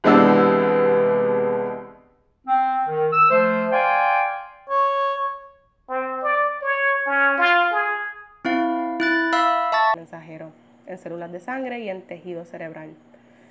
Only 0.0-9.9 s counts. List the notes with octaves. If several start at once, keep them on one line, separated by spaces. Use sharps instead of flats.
C2 E3 G#3 B3 D4 E6
C4
D#3
E6
F3 A3 C5
D5 F5 G5 G#5 C6
C#5
C4
D5
C#5
C#4
F4
G#4
C4 E4 F5
E4 F#6 A6
E5 F5 B5 E6
E5 A5 C#6 A6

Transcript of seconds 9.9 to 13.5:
mensajero en células de sangre y en tejido cerebral.